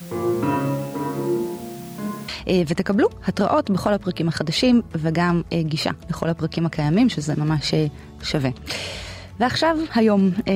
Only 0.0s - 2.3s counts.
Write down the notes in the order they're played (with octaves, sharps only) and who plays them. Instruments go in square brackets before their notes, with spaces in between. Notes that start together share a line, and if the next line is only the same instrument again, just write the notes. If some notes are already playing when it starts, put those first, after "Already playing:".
Already playing: [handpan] F3
[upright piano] A#2 [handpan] A#4
[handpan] G#3
[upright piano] C#3
[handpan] C#4
G#3
[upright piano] C#3 [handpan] A#4
[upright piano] F3 [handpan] G#3
[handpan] A#3
C#3
F3
[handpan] C#3 [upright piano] G#3